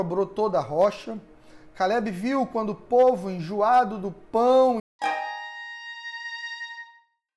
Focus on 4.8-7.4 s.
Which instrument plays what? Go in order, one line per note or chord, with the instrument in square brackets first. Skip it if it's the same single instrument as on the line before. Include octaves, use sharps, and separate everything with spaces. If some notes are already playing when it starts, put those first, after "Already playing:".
[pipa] D#5 G5 G#5 [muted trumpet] A#5